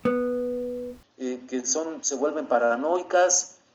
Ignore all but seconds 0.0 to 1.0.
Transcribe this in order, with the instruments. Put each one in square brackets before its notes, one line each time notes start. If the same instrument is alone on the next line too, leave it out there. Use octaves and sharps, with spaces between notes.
[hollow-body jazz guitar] B3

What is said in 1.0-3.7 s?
eh, que son, se vuelven paranoicas,